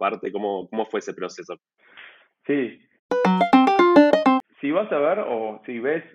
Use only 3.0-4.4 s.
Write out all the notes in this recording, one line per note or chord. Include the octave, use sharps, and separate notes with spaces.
B4
F#3
F5
C4
G4
F4
D4
D#5
C4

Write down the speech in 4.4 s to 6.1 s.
si vas a ver o si ves,